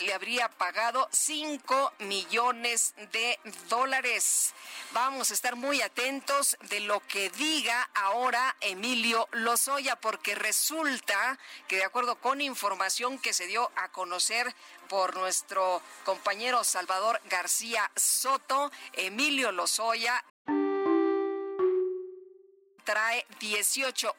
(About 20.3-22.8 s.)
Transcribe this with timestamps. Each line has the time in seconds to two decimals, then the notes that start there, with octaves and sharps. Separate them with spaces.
20.48 D4 G4
20.86 E4
21.59 F#4